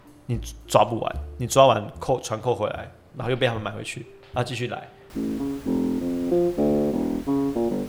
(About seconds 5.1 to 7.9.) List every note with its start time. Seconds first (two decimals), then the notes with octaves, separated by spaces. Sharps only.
5.15 A1
5.39 C#3
5.66 F1
6.00 F2
6.31 F3
6.57 D2
6.92 E1
7.27 C#3
7.55 A#2
7.70 G1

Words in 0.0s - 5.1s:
你抓不完，你抓完扣船扣回来。然后又被他们买回去，然后继续来，